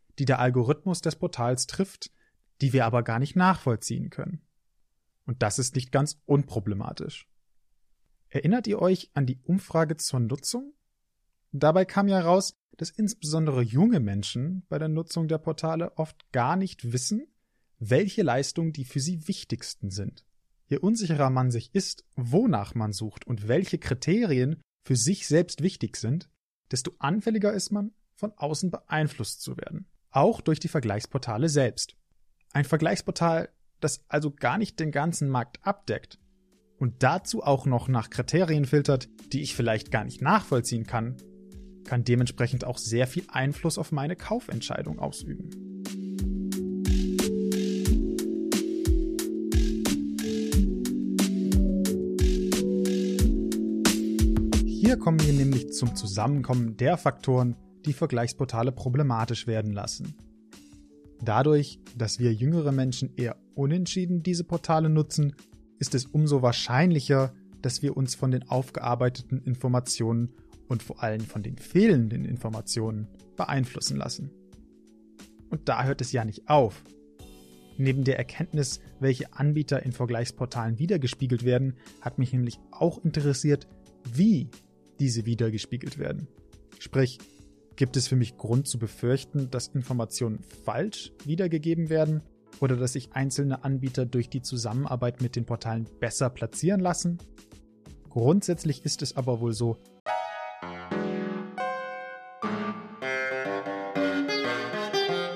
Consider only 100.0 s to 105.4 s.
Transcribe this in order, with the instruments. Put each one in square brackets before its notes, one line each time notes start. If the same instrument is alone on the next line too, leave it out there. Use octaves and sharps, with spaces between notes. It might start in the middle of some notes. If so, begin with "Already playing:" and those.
[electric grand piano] D#5 E5 F#5 G#5 A#5
F2
E3 F#3 G#3 D4
C5 F#5
A#1 A2 G#3 A3 D6
[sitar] C3
C3
G2
G2
F#2
G#4
A#2
G#3
G4
F3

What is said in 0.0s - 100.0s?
die der Algorithmus des Portals trifft, die wir aber gar nicht nachvollziehen können. Und das ist nicht ganz unproblematisch. Erinnert ihr euch an die Umfrage zur Nutzung? Dabei kam ja raus, dass insbesondere junge Menschen bei der Nutzung der Portale oft gar nicht wissen, welche Leistungen die für sie wichtigsten sind. Je unsicherer man sich ist, wonach man sucht und welche Kriterien für sich selbst wichtig sind, desto anfälliger ist man, von außen beeinflusst zu werden. Auch durch die Vergleichsportale selbst. Ein Vergleichsportal, das also gar nicht den ganzen Markt abdeckt und dazu auch noch nach Kriterien filtert, die ich vielleicht gar nicht nachvollziehen kann, kann dementsprechend auch sehr viel Einfluss auf meine Kaufentscheidung ausüben. Hier kommen wir nämlich zum Zusammenkommen der Faktoren, die Vergleichsportale problematisch werden lassen. Dadurch, dass wir jüngere Menschen eher unentschieden diese Portale nutzen, ist es umso wahrscheinlicher, dass wir uns von den aufgearbeiteten Informationen und vor allem von den fehlenden Informationen beeinflussen lassen. Und da hört es ja nicht auf. Neben der Erkenntnis, welche Anbieter in Vergleichsportalen wiedergespiegelt werden, hat mich nämlich auch interessiert, wie diese wiedergespiegelt werden. Sprich, gibt es für mich Grund zu befürchten, dass Informationen falsch wiedergegeben werden oder dass sich einzelne Anbieter durch die Zusammenarbeit mit den Portalen besser platzieren lassen? Grundsätzlich ist es aber wohl so,